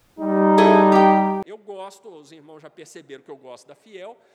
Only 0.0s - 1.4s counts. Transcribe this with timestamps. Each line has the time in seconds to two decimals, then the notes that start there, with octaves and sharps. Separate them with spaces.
0.19 G3 D#4
0.58 E4 G#4 A4
0.92 G4 G5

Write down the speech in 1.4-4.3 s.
Eu gosto, os irmãos já perceberam que eu gosto da Fiel,